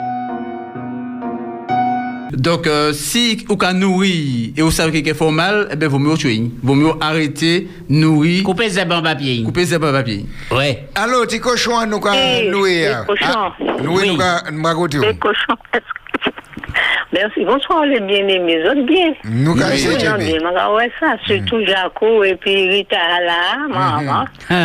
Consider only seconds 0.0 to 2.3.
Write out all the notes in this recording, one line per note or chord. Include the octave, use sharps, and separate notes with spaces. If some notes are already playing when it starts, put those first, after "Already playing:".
Already playing: B2 F#5
A#3 F4
B2
A#3 F4
B2 F#5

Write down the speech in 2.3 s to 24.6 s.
Donc, euh, si vous avez nourri et vous savez qu'il fait mal, eh ben, vaut mieux tuer. Vaut mieux arrêter, nourrir, Couper ses en papier. couper ses papiers. Ouais. Allô, petit cochon, nous avons loué. petit cochon. Oui. nous avons raconté. Merci. Bonsoir les bien-aimés. Vous êtes bien? Nous Oui, essayé non, bien. Moi, ouais, ça. Surtout Jaco et puis Rita là, maman.